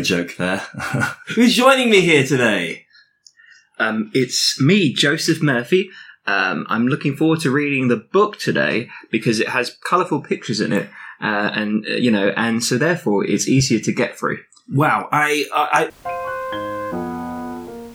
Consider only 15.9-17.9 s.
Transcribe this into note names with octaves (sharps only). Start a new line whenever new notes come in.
C5 F5 D#7
C#6 F#6
G#2 G#6 G7
F2 B3
A#3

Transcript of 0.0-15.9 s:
joke there. Who's joining me here today? Um, it's me, Joseph Murphy. Um, I'm looking forward to reading the book today because it has colourful pictures in it, uh, and uh, you know, and so therefore it's easier to get through. Wow, I, I,